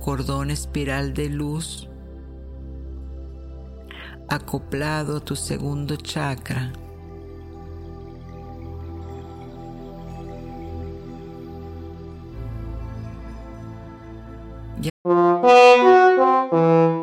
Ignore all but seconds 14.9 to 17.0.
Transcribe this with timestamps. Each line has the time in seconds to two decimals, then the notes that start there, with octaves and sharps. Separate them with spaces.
15.06 F3
15.44 B3
15.83 F#4
16.18 C4
16.52 E3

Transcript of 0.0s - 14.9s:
cordón espiral de luz acoplado a tu segundo chakra. Y